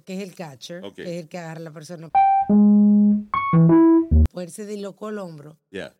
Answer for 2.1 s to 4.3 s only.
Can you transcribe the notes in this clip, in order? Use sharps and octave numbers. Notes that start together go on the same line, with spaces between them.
G5
G#3
C#6
E3
E4
D#2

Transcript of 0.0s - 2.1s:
que es el catcher, que es el que agarra a la persona.